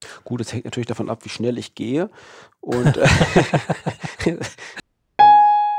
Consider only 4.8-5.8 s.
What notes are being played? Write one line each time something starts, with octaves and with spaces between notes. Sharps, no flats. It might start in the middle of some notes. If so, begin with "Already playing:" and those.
G#5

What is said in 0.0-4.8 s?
Gut, es hängt natürlich davon ab, wie schnell ich gehe. Und